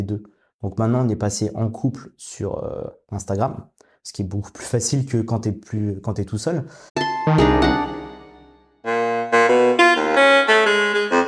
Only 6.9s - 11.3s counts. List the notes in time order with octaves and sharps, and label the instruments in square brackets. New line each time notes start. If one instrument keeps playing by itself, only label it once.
[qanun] A5 C6
[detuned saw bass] D#3
[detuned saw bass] C2 [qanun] D4 D#4 G#4
[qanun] D4 F#5
[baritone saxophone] A#2
A#2
B2
F4
D#2
C#4
A3
G#3
G#3
F2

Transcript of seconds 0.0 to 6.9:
deux. Donc maintenant, on est passé en couple sur euh, Instagram ce qui est beaucoup plus facile que quand t'es plus quand t'es tout seul.